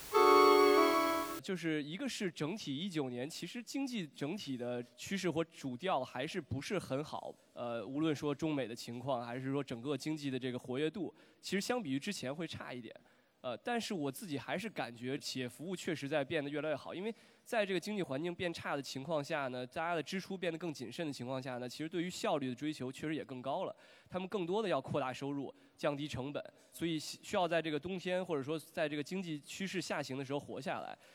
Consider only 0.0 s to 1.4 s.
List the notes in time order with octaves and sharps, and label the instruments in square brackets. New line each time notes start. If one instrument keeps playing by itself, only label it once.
[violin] D4 C#6 [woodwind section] F#4 G#4 [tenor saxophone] A4
[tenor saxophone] E4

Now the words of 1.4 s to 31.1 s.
就是一个是整体一九年，其实经济整体的趋势或主调还是不是很好。呃，无论说中美的情况，还是说整个经济的这个活跃度，其实相比于之前会差一点。呃，但是我自己还是感觉企业服务确实在变得越来越好，因为在这个经济环境变差的情况下呢，大家的支出变得更谨慎的情况下呢，其实对于效率的追求确实也更高了。他们更多的要扩大收入、降低成本，所以需要在这个冬天或者说在这个经济趋势下行的时候活下来。